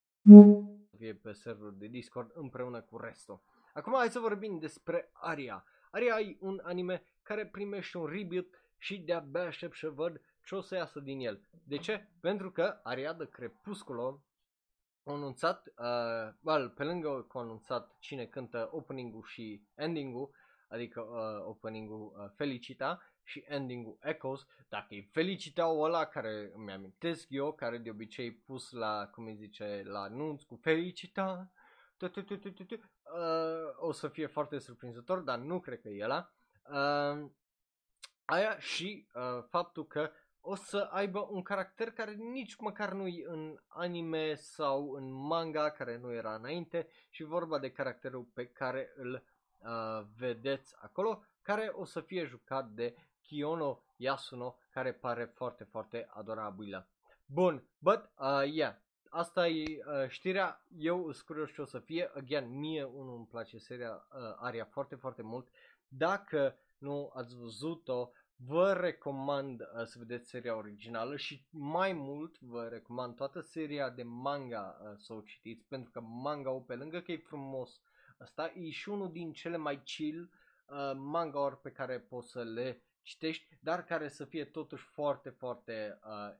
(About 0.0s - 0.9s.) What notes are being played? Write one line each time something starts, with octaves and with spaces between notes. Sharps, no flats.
G#3